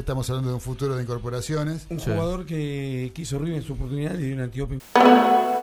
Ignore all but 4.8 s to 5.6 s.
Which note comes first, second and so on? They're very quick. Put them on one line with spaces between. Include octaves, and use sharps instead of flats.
B3 A3 F#4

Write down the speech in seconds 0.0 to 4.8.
estamos hablando de un futuro de incorporaciones. Un Sí. jugador que quiso River en su oportunidad, le dio un antidoping